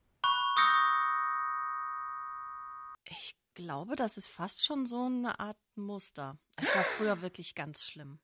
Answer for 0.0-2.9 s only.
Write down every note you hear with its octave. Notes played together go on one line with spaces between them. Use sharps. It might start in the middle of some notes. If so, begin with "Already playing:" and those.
B5 C#6 F#6
C#6 D#6 E6 G6 A#6 C#7